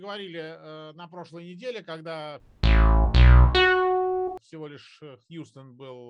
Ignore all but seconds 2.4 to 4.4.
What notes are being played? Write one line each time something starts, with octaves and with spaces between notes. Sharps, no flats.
A1
B1
F#4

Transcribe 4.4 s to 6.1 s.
всего лишь э, Хьюстон был